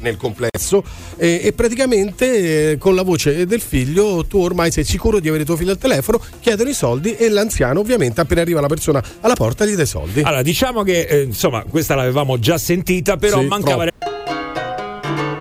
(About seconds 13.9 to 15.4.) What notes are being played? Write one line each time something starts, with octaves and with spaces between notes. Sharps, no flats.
G#4 F5
C#4 D#4 B4 F5
B2 C5 D#5 F#5
G#3
D3 G3 G#3 B3 D#4 E4
A2 D3 D#4 A4 B4 C#5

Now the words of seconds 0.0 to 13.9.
nel complesso e, e praticamente eh, con la voce del figlio tu ormai sei sicuro di avere tuo figlio al telefono, chiedono i soldi e l'anziano ovviamente appena arriva la persona alla porta gli dà i soldi. Allora, diciamo che eh, insomma, questa l'avevamo già sentita, però Sì, mancava troppo.